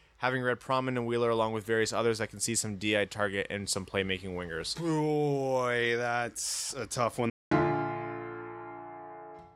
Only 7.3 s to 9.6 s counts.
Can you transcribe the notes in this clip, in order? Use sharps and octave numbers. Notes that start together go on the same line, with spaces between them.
A#1 D3 F4 B6